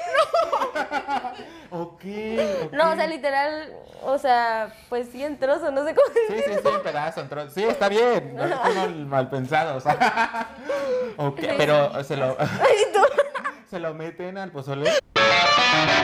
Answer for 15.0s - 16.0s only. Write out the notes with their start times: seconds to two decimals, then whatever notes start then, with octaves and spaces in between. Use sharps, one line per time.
15.17 A4 C#5
15.31 F5 A5
15.46 D5
15.58 B3
15.73 D#3
15.88 D2 G3